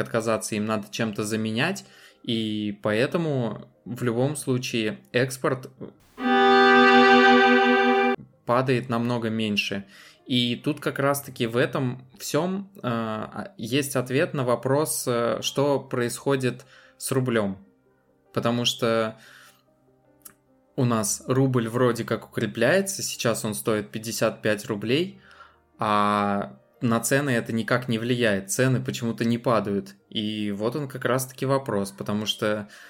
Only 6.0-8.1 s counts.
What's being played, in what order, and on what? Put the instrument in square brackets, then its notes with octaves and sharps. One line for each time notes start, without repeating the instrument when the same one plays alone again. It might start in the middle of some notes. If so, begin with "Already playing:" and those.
[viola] B3 G4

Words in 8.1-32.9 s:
падает намного меньше. И тут как раз-таки в этом всем э, есть ответ на вопрос, э, что происходит с рублем. Потому что у нас рубль вроде как укрепляется, сейчас он стоит 55 рублей, а на цены это никак не влияет, цены почему-то не падают. И вот он как раз-таки вопрос, потому что